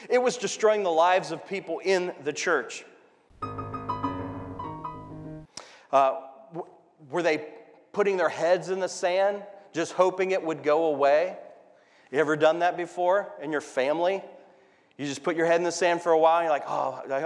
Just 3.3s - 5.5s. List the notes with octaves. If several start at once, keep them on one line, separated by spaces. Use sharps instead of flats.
G#1 D#6
G#1 D#6
G#1 D#6
G#1 B5 D#6
F#2 B5 D#6
G#1
F#2
G#1
B5
D#3 A#5 C#6
D#3
B5 D#6
G#1
D#3
D#3